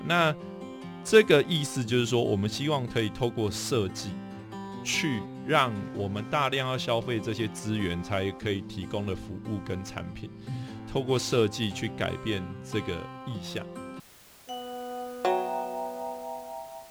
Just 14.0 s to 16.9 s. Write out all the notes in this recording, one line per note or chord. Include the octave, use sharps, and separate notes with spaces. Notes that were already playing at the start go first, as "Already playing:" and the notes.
B3 F#5
F#3 E5 G5 A#5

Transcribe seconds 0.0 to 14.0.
那这个意思就是说，我们希望可以透过设计。去让我们大量要消费这些资源才可以提供的服务跟产品，透过设计去改变这个意向。